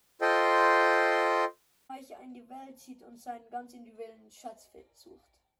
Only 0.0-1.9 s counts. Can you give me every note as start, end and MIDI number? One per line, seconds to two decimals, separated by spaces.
0.21 1.44 65
0.21 1.44 69
0.21 1.44 72
0.21 1.44 75
0.21 1.44 79
0.21 1.44 84